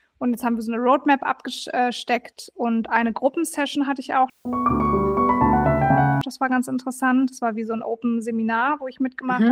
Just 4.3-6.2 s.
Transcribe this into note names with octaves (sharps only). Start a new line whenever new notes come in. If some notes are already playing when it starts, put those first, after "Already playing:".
B3
C#6
D2 D6
C#6
G3
B3 C#6
B5
D2 A5
F#5
C#3 E5
G5
C#3
F#5